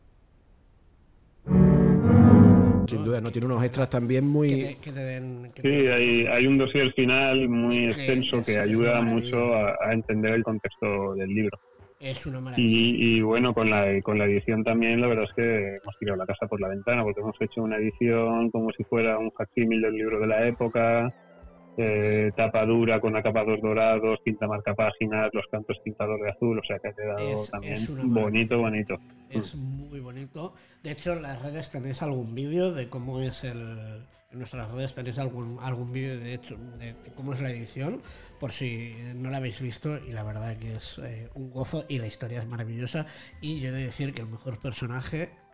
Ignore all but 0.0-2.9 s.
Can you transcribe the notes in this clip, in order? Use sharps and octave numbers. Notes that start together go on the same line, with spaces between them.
A#1 D#2 D3 F#3
F#1 G#2 A#3 B3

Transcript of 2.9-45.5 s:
Sin duda, no tiene unos extras también muy... Que te, que te den... que te Sí, den hay, hay un dossier final muy Que extenso es- que ayuda una mucho a, a entender el contexto del libro. Es una maravilla. Y, y bueno, con la, con la edición también, la verdad es que hemos tirado la casa por la ventana, porque hemos hecho una edición como si fuera un facsímil del libro de la época, eh, tapa dura con acabados dorados, tinta marca páginas, los cantos tintados de azul, o sea que ha quedado Es- también es bonito, bonito. Es muy bonito. De hecho, en las redes tenéis algún vídeo de cómo es el. En nuestras redes tenéis algún, algún vídeo de hecho de, de cómo es la edición, por si no la habéis visto, y la verdad que es eh, un gozo y la historia es maravillosa. Y yo he de decir que el mejor personaje